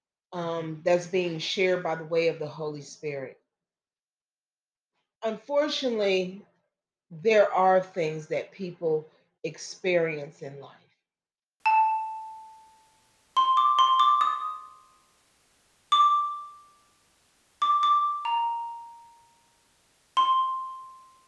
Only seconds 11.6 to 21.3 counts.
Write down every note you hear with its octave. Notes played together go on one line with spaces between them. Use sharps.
A5
C6
D6
C6
D6
D#6
D6
D6
D6
A#5
C6